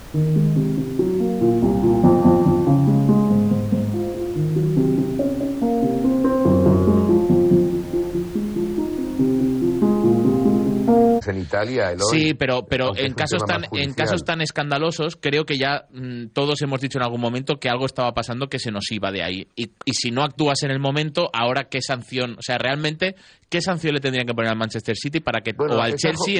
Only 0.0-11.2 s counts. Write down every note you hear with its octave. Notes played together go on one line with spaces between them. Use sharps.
D#3
G#3
C3
C3
F#3
A#3
A#2
C2
A#2
F2
F2
F2
C#3
G#3
G#3
G#2
G#2
G#2
F4
F4
D#3
F#3
C3
C3
C#4
C#4
A#3
C3
C4
C4
F#2
F#2
G#3
F3
F2
F2
F3
F3
F3
G#3
F3
D#4
C4
C3
C3
F3
G#3
A#2
C3
G#3
C3
A#3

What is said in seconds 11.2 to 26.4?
En Italia, Eloy. Sí, pero, pero en casos, tan, en casos tan escandalosos, creo que ya mm, todos hemos dicho en algún momento que algo estaba pasando que se nos iba de ahí. Y, y si no actúas en el momento, ahora qué sanción, o sea, realmente, ¿qué sanción le tendrían que poner al Manchester City para que, Bueno, o al Chelsea